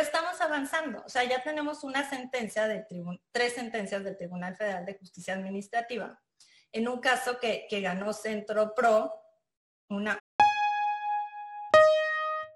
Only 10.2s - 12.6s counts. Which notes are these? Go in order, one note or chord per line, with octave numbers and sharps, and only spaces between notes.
G#5
D#5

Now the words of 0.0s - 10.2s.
estamos avanzando, o sea, ya tenemos una sentencia de tres sentencias del Tribunal Federal de Justicia Administrativa. En un caso que, ganó Centro Pro, una,